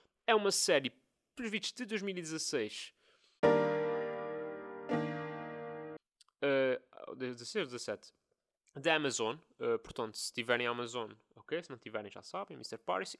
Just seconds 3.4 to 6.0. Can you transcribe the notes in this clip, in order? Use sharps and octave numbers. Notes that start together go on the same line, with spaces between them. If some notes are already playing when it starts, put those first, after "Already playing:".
D#3 G3 A#3 D4 A#4 D5
D#3 A#3 D4